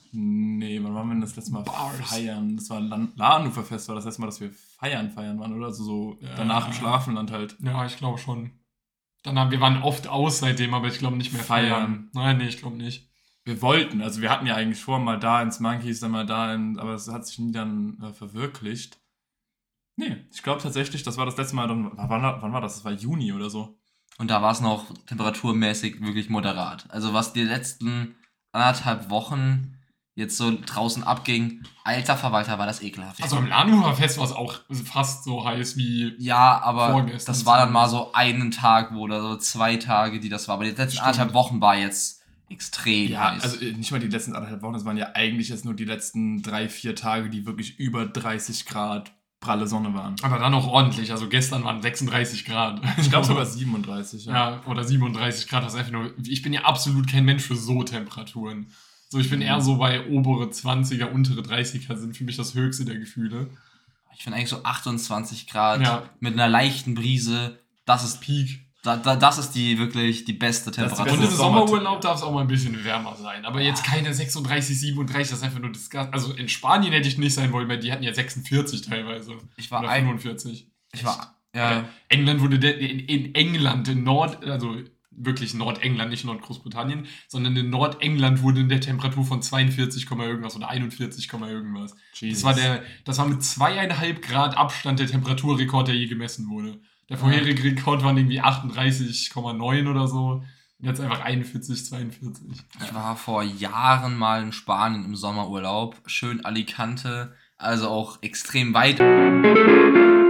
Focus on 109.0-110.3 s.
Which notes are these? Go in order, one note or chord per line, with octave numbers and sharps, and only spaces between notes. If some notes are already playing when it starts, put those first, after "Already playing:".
Already playing: B2 F#3 F#4
C#4
A3 G#4
A4
C#4 F4 G#4
A3 F4